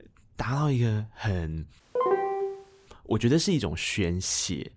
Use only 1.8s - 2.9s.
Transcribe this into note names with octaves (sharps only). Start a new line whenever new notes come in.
B4
C6
F#4
G4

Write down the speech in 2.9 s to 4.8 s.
我觉得是一种宣泄。